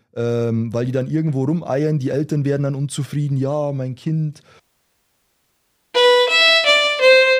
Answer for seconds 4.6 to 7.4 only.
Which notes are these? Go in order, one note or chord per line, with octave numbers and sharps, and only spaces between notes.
B4
E5
D5
C5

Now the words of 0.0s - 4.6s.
Ähm, weil die dann irgendwo rumeiern, die Eltern werden dann unzufrieden, ja, mein Kind,